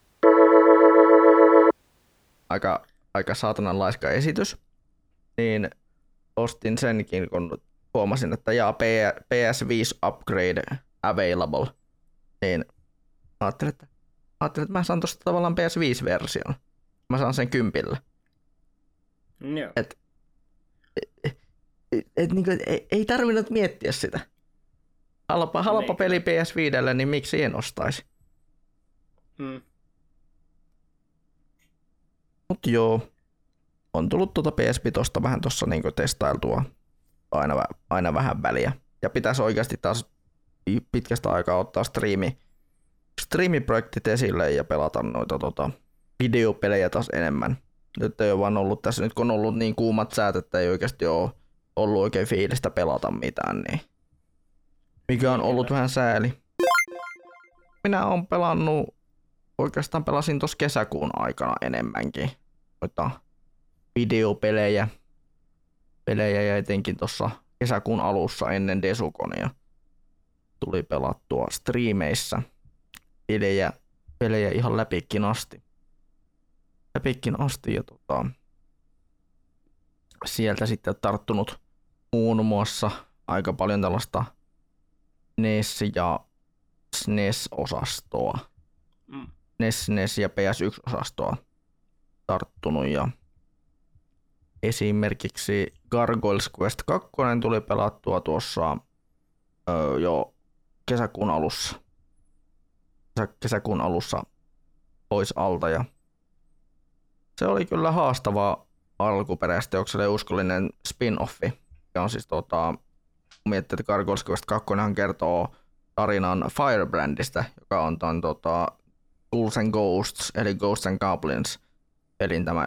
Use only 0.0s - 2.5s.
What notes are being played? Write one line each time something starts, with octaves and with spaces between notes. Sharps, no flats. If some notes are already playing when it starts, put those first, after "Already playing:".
E4 A4 B4 C#5